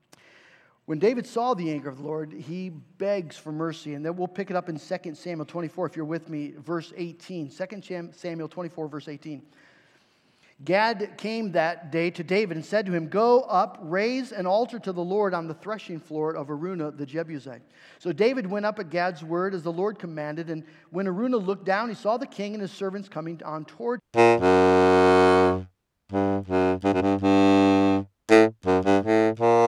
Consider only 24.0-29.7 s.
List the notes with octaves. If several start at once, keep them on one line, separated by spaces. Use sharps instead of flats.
A#2
F#2
G2
F#2
G2
F#2
G2
G2
A2
F#2
G2
A2
A#2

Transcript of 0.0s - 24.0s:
When David saw the anger of the Lord, he begs for mercy. And then we'll pick it up in 2 Samuel 24, if you're with me, verse 18. 2 Samuel 24, verse 18. Gad came that day to David and said to him, Go up, raise an altar to the Lord on the threshing floor of Araunah the Jebusite. So David went up at Gad's word as the Lord commanded. And when Araunah looked down, he saw the king and his servants coming on toward